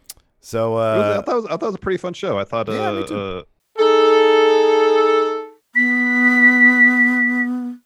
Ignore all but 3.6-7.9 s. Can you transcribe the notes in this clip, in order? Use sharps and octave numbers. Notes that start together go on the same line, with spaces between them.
D#4 G#4 A4
B3 B6